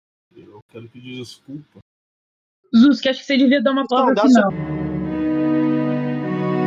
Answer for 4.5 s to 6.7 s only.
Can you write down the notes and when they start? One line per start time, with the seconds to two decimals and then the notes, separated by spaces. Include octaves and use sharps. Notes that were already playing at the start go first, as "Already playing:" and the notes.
Already playing: D#2 D3 F#3
5.07 D3 G3 B3 D#4
6.23 D3 F#3 B3 D#4 F#4